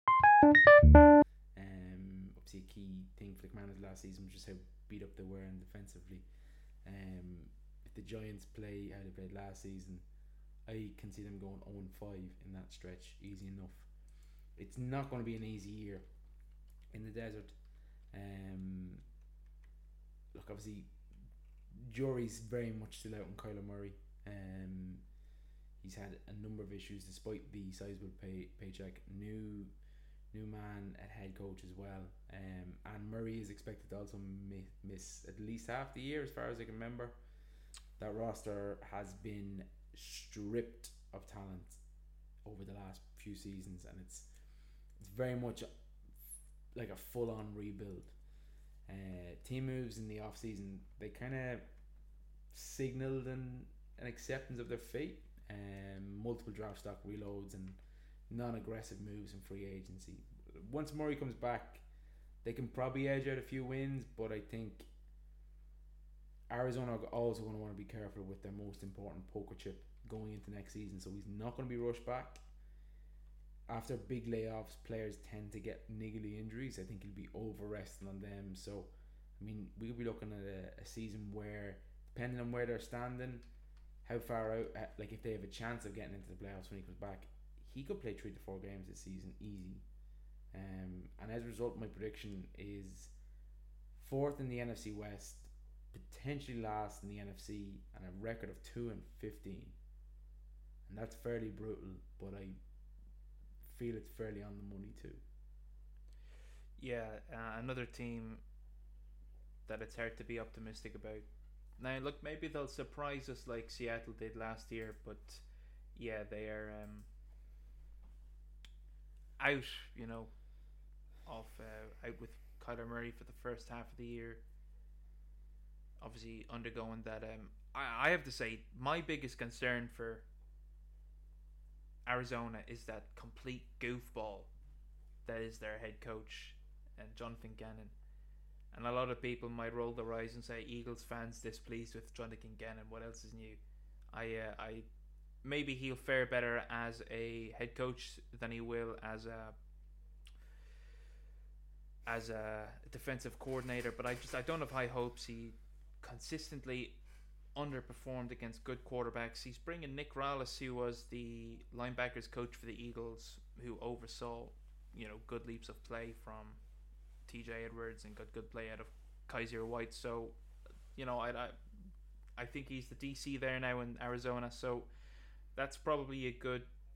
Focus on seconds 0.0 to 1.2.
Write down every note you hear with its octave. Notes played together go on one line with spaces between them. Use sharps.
C6
G#5
D4
A#6
D5
D2
D4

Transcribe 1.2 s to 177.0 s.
Um, obviously, a key thing for the Commanders last season was just how beat up they were and defensively. Um, the Giants play how they played last season, I can see them going 0 5 in that stretch, easy enough. It's not going to be an easy year in the desert. Um, look, obviously, jury's very much still out on Kyler Murray. Um, he's had a number of issues despite the sizable pay paycheck. New new man at head coach as well. Um, and Murray is expected to also mi- miss at least half the year, as far as I can remember. That roster has been stripped of talent over the last few seasons, and it's it's very much like a full on rebuild. Uh, team moves in the off season, they kind of signaled an, an acceptance of their fate. Um, multiple draft stock reloads and non aggressive moves in free agency. Once Murray comes back, they can probably edge out a few wins, but I think Arizona are also going to want to be careful with their most important poker chip going into next season. So he's not going to be rushed back. After big layoffs, players tend to get niggly injuries. I think he'll be over resting on them. So, I mean, we'll be looking at a, a season where, depending on where they're standing, how far out, uh, like if they have a chance of getting into the playoffs when he comes back, he could play three to four games this season easy. Um, and as a result, my prediction is fourth in the NFC West, potentially last in the NFC, and a record of two and fifteen. And that's fairly brutal, but I feel it's fairly on the money too. Yeah, uh, another team that it's hard to be optimistic about. Now, look, maybe they'll surprise us like Seattle did last year, but yeah, they are um, out, you know, of uh, out with Kyler Murray for the first half of the year. Obviously, undergoing that. Um, I, I have to say, my biggest concern for Arizona is that complete goofball that is their head coach and Jonathan Gannon. And a lot of people might roll their eyes and say Eagles fans displeased with Jonathan Gannon. What else is new? I uh, I maybe he'll fare better as a head coach than he will as a as a defensive coordinator. But I just I don't have high hopes. He consistently underperformed against good quarterbacks. He's bringing Nick Rallis, who was the linebackers coach for the Eagles, who oversaw you know good leaps of play from T.J. Edwards and got good play out of Kyzir White. So you know I, I I think he's the DC there now in Arizona. So that's probably a good